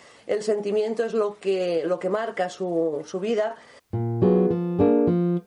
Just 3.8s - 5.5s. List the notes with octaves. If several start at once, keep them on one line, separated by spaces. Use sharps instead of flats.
A#2
F#3 B3 F4 G#4
F3
A#3 D4 G#4
F3